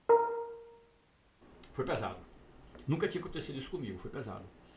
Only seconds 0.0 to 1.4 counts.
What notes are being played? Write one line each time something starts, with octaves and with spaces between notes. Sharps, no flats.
A#4 A#5